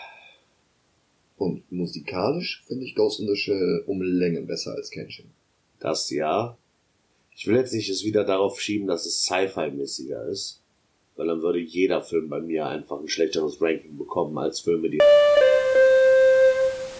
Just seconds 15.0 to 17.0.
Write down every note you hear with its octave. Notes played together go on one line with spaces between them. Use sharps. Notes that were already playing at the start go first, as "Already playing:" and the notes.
Already playing: D5
D5
C5
C5